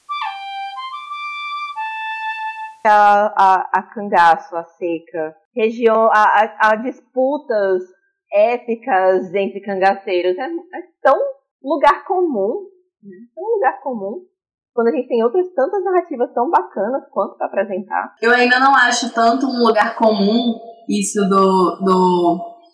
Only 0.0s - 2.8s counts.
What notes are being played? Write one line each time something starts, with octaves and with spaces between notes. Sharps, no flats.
D6
A5
G5
C6
D6
D6
A5